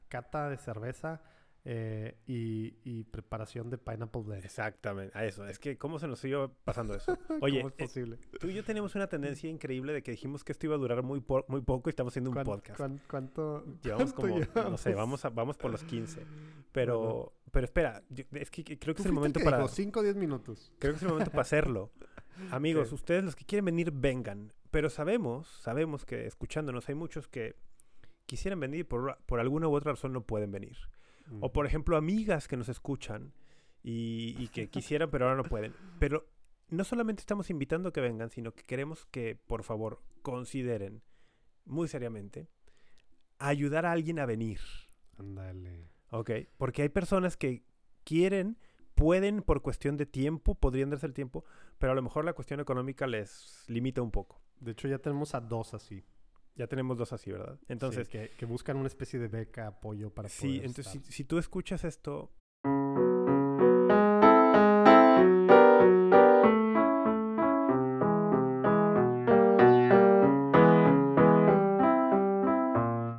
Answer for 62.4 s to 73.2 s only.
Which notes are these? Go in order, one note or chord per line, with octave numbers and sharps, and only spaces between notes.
C#3
F#3 B3
C#3
F#3 B3
G#3
C4 E4 A4
G#3
C4 E4 A4
F#3
B3 D4 G4 A#4
F#3
B3 D4 G4 A#4
A3
C#4 E4
A3
C#4 E4
C3
E3 G#3
C3
E3 G#3
B2
G3 A#3
B2
G3 A#3
C#3
E3 G#3 B3
C#3
E3 G#3 B3
G3
C4 E4
G3
C4 E4
A#2